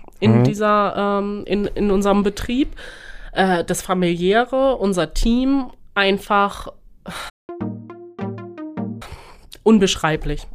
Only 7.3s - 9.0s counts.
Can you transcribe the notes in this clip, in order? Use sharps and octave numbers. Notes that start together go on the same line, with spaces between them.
F4
A2 G3 A#3 D#4
F4
A2 G3 A#3 G4
F4
D#4
A2 G3 A#3